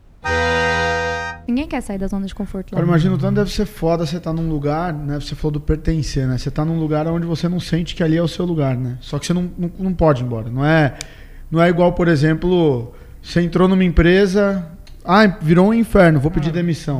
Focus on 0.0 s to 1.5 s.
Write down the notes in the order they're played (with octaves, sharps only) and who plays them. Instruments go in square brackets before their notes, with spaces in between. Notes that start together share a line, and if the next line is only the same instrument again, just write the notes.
[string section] E2 B4 F5 [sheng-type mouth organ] G5 A#5 D#6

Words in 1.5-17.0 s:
Ninguém quer sair da zona de conforto lá. Cara, imagina o tanto deve ser foda você tá num lugar, né? Você falou do pertencer, né? Você tá num lugar onde você não sente que ali é o seu lugar, né? Só que você não, não, não pode ir embora. Não é, não é igual, por exemplo, você entrou numa empresa, ah, virou um inferno, vou pedir Cara, demissão.